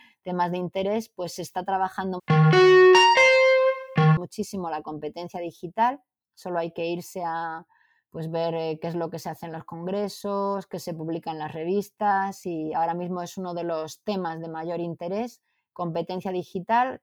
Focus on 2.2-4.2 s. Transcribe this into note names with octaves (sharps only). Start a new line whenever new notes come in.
D#3
F#4
A#5
C5
D#3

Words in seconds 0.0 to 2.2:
temas de interés, pues se está trabajando